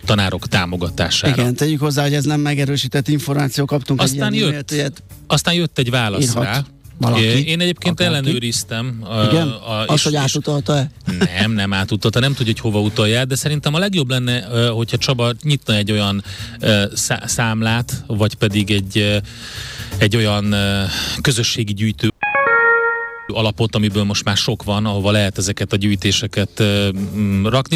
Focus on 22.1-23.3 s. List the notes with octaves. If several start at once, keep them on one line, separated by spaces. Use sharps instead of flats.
G#5
C#5
A#4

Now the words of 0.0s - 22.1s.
tanárok támogatására. Igen, tegyük hozzá, hogy ez nem megerősített információ, kaptunk aztán egy jött, ilyet, aztán jött egy válasz írhat. rá, valaki? Én egyébként akárki? ellenőriztem. A, Igen? A, Azt, hogy átutalta-e? Nem, nem átutalta, nem tudja, hogy hova utalja de szerintem a legjobb lenne, hogyha Csaba nyitna egy olyan számlát, vagy pedig egy egy olyan közösségi gyűjtő